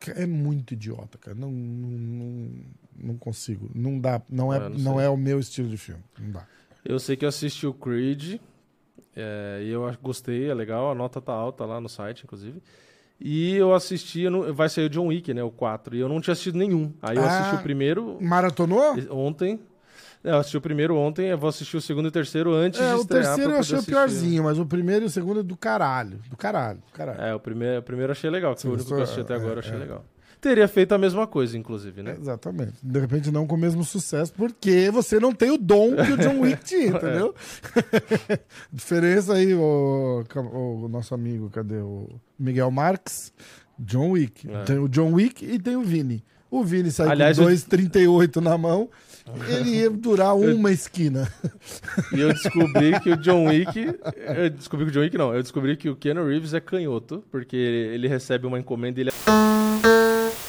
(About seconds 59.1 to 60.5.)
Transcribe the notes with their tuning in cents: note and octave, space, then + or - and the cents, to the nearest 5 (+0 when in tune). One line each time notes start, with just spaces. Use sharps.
A3 -35
A3 +40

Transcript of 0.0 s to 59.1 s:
é muito idiota, cara. Não, não, não, consigo. Não dá. Não é, Ah, não não é o meu estilo de filme. Não dá. Eu sei que eu assisti o Creed é, e eu gostei, é legal, a nota tá alta lá no site, inclusive. E eu assisti, vai sair o John Wick, né, o 4, e eu não tinha assistido nenhum. Aí eu Ah. assisti o primeiro Maratonou? ontem. É, eu assisti o primeiro ontem, eu vou assistir o segundo e o terceiro antes É, de o estrear. pra terceiro eu achei o piorzinho, mas o primeiro e o segundo é do caralho. Do caralho, do caralho. É, o primeiro, o primeiro eu achei legal, que foi o único que eu assisti até é, agora, eu é. achei legal. Teria feito a mesma coisa, inclusive, né? Exatamente. De repente não com o mesmo sucesso, porque você não tem o dom que o John Wick tinha, entendeu? Diferença aí, o, o nosso amigo, cadê? O Miguel Marques, John Wick. É. Tem o John Wick e tem o Vini. O Vini sai Aliás, com eu- 2,38 na mão, ele ia durar uma esquina. E eu descobri que o John Wick. Eu descobri que o John Wick não. Eu descobri que o Keanu Reeves é canhoto, porque ele recebe uma encomenda e ele